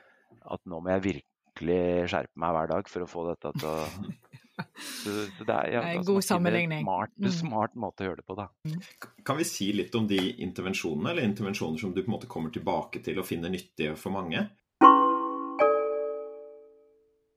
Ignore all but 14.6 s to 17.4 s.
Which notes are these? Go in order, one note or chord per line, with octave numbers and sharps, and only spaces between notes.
C#4 E4 G#4 B4 C6 C#6
A4 D5 G#5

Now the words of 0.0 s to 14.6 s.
at nå må jeg virkelig skjerpe meg hver dag for å få dette til å så, så det er, ja, en altså, god sammenligning. Smart, Mm. smart måte å gjøre det på, da. Kan vi si litt om de intervensjonene, eller intervensjoner som du på en måte kommer tilbake til og finner nyttige for mange?